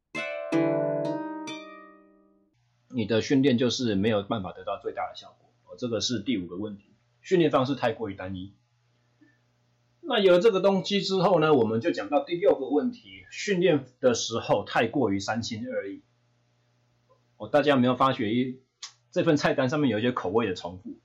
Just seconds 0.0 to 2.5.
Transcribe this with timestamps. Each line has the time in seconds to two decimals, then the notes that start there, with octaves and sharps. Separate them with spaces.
0.15 C5 D5 E5 F#5
0.52 D3 E3 G3
1.05 D#4
1.47 D#5 D6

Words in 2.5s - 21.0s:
你的训练就是没有办法得到最大的效果。哦，这个是第五个问题，训练方式太过于单一。那有了这个东西之后呢，我们就讲到第六个问题：训练的时候太过于三心二意。哦，大家有没有发觉这份菜单上面有一些口味的重复？